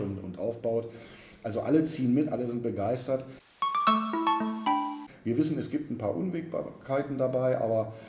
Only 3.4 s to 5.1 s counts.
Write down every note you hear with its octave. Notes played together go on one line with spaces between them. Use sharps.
C#6
D6
A3 C#6 E6
E4
A5 C#6
A3
D4 G5 B5